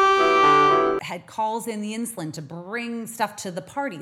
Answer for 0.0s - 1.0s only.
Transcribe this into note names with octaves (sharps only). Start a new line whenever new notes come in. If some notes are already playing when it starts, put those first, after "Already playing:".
Already playing: G4
F#3 B3 E4
D3
F#3 B3 E4